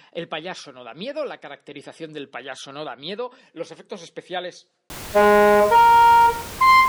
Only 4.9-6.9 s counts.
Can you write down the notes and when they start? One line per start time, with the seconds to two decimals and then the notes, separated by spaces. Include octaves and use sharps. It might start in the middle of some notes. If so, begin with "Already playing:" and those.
5.15 G#3
5.71 A#4
6.61 C6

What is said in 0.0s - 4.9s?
El payaso no da miedo, la caracterización del payaso no da miedo, los efectos especiales